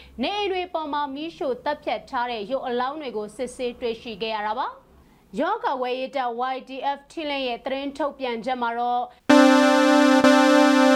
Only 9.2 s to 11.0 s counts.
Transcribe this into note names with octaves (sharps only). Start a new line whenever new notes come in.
C4 D4
C4 D4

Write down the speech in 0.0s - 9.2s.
နေအိမ်တွေပေါ်မှာမီးရှို့တပ်ဖြတ်ထားတဲ့ရုပ်အလောင်းတွေကိုစစ်ဆေးတွေ့ရှိခဲ့ရတာပါ။ ယောဂဝေးရတဲ့ YDF ထင်းလင်းရဲ့သတင်းထုတ်ပြန်ချက်မှာတော့